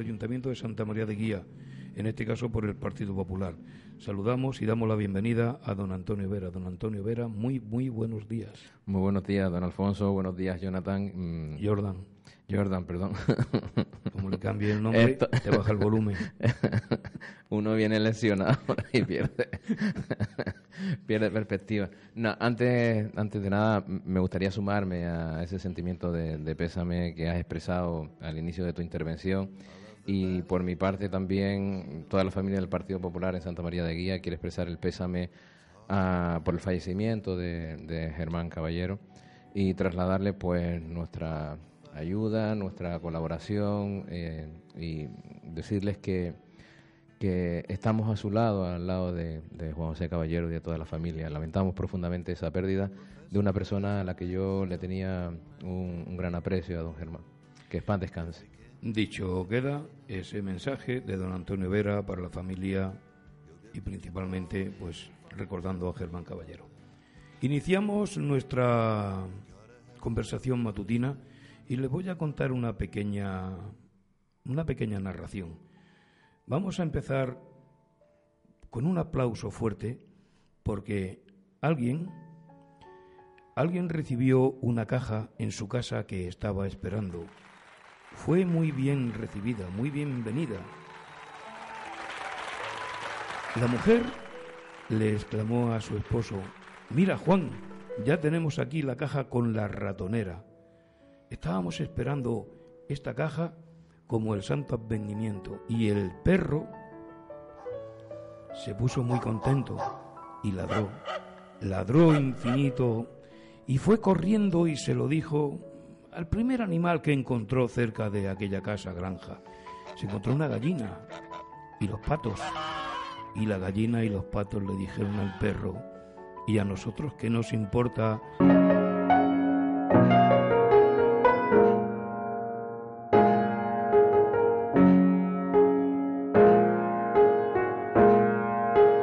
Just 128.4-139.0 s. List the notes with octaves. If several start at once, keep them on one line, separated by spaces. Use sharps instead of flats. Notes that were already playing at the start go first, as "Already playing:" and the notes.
Already playing: C#3 F#3 C#5
D#5
D#5
F#5
B2 F#3 D#5
F5
C#5
A#4
G#4
A#4
B4
A#2 G#3 A#4
A#2 G#3 G#4
G#4
G#4
A#4
C#3 F#3
G#4
A#2 F3 G#3
G#4
F#4
A#2 G#3
G#4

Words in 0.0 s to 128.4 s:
Ayuntamiento de Santa María de Guía, en este caso por el Partido Popular. Saludamos y damos la bienvenida a don Antonio Vera. Don Antonio Vera, muy, muy buenos días. Muy buenos días, don Alfonso. Buenos días, Jonathan. Mm. Jordan. Jordan, perdón. Como le cambie el nombre, te baja el volumen. Uno viene lesionado y pierde, pierde perspectiva. No, antes, antes de nada, me gustaría sumarme a ese sentimiento de, de pésame que has expresado al inicio de tu intervención. Y por mi parte también, toda la familia del Partido Popular en Santa María de Guía quiere expresar el pésame a, por el fallecimiento de, de Germán Caballero y trasladarle pues nuestra ayuda, nuestra colaboración eh, y decirles que, que estamos a su lado, al lado de, Juan José Caballero y de toda la familia. Lamentamos profundamente esa pérdida de una persona a la que yo le tenía un, gran aprecio a don Germán. Que es descanse. Dicho queda ese mensaje de don Antonio Vera para la familia y principalmente pues recordando a Germán Caballero. Iniciamos nuestra conversación matutina y les voy a contar una pequeña, una pequeña narración. Vamos a empezar con un aplauso fuerte porque alguien, alguien recibió una caja en su casa que estaba esperando. Fue muy bien recibida, muy bienvenida. La mujer le exclamó a su esposo, mira Juan, ya tenemos aquí la caja con la ratonera. Estábamos esperando esta caja como el santo advenimiento y el perro se puso muy contento y ladró, ladró infinito y fue corriendo y se lo dijo al primer animal que encontró cerca de aquella casa granja. Se encontró una gallina y los patos. Y la gallina y los patos le dijeron al perro, ¿y a nosotros qué nos importa